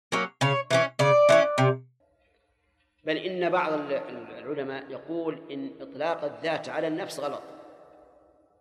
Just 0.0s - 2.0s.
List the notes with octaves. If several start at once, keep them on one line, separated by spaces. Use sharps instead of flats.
F#3 A#3 C#4
C#3 C#5
E3 A3 C#4
C#3 D5
E3 A3 C#4
C3